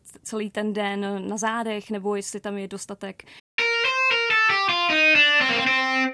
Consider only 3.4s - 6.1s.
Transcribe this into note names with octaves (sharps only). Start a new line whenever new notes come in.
A#4
C5
A#4
A4
G4
F4
D#4
D4
C4
A#3
C4
C4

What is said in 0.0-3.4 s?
celý ten den na zádech, nebo jestli tam je dostatek